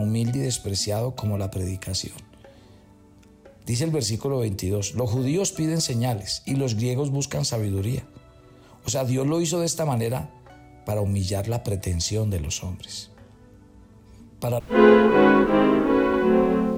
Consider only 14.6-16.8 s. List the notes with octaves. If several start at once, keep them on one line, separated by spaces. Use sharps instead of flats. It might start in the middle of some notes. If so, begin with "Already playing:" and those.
A3 C4 F4 G#4 B4
D#3 G#3 C#4 F#4 B4
D#3 G#3 C4 E4 G4
A3 C#4 F#4 B4
F#3 A3 C4